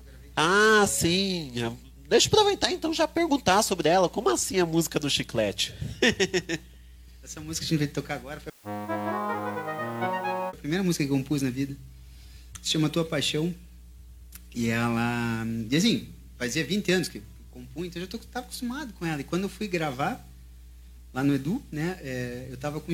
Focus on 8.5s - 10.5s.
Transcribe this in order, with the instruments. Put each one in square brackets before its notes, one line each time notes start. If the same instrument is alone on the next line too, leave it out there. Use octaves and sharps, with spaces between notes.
[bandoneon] G#2
G#2 E4
E4
G#3 F#4
A#4
G#2 G#4
B4
D#3 B4
D#5
A#2 D#5
F#3 F#5
A#5
F#3 G#5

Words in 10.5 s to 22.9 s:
a primeira música que eu compus na vida. Se chama Tua Paixão. E ela. E assim, fazia 20 anos que eu compunha, então eu já estava acostumado com ela. E quando eu fui gravar, lá no Edu, né, é, eu tava com